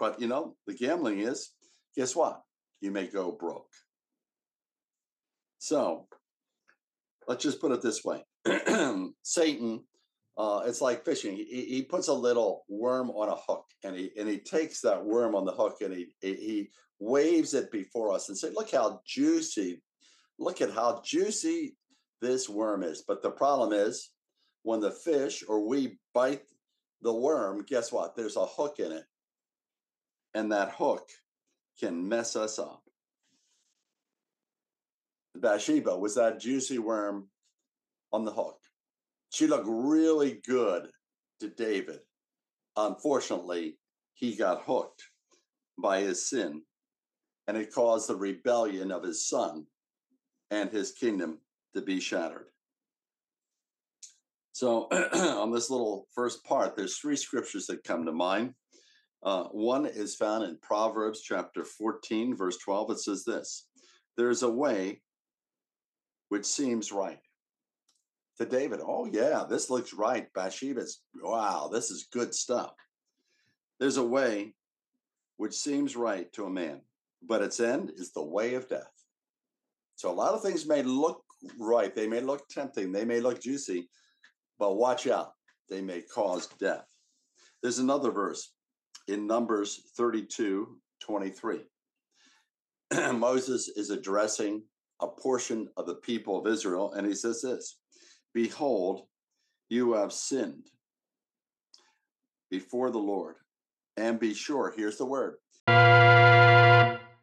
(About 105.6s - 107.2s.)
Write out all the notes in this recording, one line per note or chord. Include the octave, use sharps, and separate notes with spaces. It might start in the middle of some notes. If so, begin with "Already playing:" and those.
A#2 F4 B4 F5